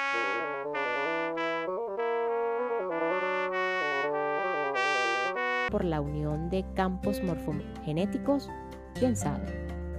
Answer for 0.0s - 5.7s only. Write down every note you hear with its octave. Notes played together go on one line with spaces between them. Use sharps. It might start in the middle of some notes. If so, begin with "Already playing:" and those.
Already playing: C#4
A#2
G2
A#2
E3
D3
C#3
D3
C#3 D4
B2
C#3
E3
E4
F#3
A#3
G3
A#3 E4
C#4
B3
A#3
F#3
E3 D4
E3
F#3
F#3
F#4
D3
C#3
D3
G4
G3
F#3
D3
C#3
B2 G4
D3
B2
A#2
B2
F#3
B3 F#4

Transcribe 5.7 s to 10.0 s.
por la unión de campos morfogenéticos, quién sabe.